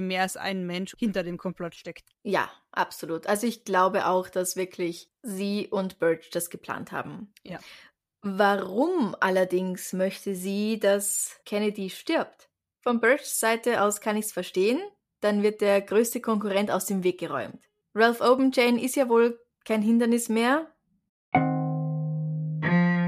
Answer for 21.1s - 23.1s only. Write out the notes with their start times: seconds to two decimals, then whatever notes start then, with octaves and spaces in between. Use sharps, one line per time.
21.35 D#3 C4 F#5
22.62 F3